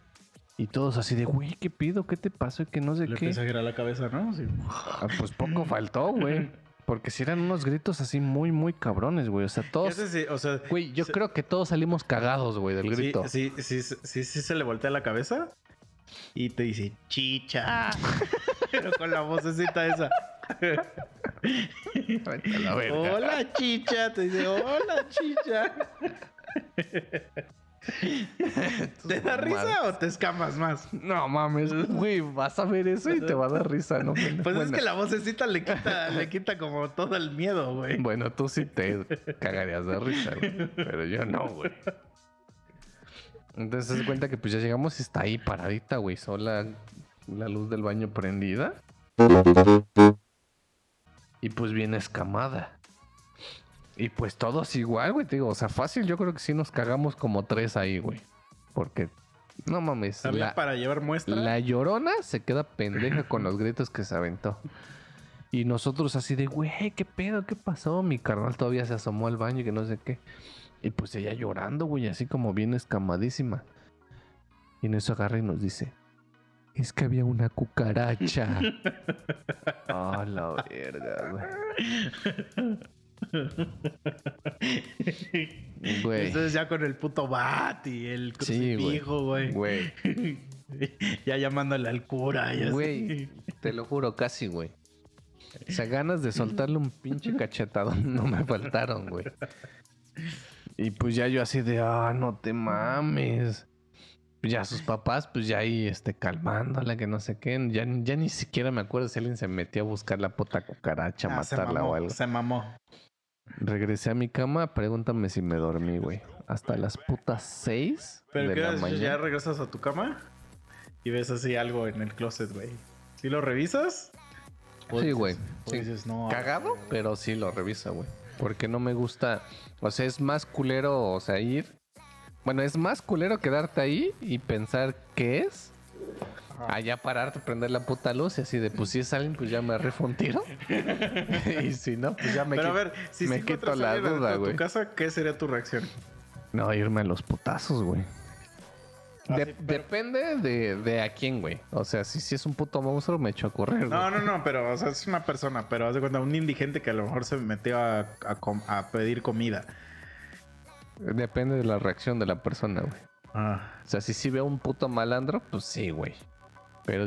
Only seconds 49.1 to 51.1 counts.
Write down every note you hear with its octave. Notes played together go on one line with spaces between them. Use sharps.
A#2
F2
F#2
F2
F#2
G#2
G#2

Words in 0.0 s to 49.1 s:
Y todos así de, güey, ¿qué pido? ¿Qué te pasó? Y que no sé Le qué. a girar la cabeza, ¿no? Sí. Ah, pues poco faltó, güey. Porque si eran unos gritos así muy, muy cabrones, güey. O sea, ¿Qué todos. o sea, Güey, yo se- creo que todos salimos cagados, güey, del grito. sí, sí, sí, sí, sí se le voltea la cabeza y te dice, chicha. Pero con la vocecita esa. La. Hola, chicha. Te dice, hola, chicha. ¿Te da risa o te escamas más? No mames, güey, vas a ver eso y te va a dar risa, ¿no? Pues es que la vocecita le quita, le quita como todo el miedo, güey. Bueno, tú sí te cagarías de risa, güey. Pero yo no, güey. Entonces se cuenta que pues ya llegamos y está ahí paradita, güey. Sola la luz del baño prendida.